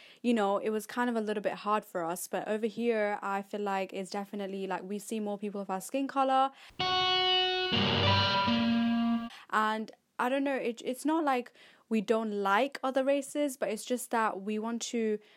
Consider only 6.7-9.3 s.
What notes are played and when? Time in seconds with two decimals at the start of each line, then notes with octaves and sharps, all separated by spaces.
6.80 F#4
7.73 G2 A#3
8.03 D5 B5
8.48 A#3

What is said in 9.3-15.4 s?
And i don't know it, it's not like we don't like other races but it's just that we want to